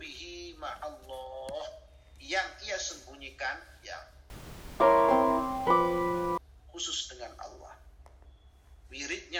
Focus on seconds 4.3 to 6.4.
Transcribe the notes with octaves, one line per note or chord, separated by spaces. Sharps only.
E4 A#4 C#5 C6 D6
C4 C6
F3 B4 D6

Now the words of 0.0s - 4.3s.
bihi ma'allah yang ia sembunyikan ya